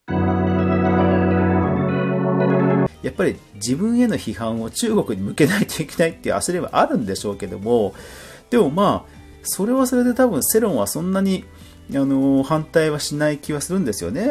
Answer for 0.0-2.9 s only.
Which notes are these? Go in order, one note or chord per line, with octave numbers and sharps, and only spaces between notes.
F#2 D3 F#3 B3 E4 F#5
F#5
F#5
E5
E5
F#5
D5
C#5
B4
A4
A4
C#3 F#3 A3 G#4
A4
B4
B4
G#4
A4
G#4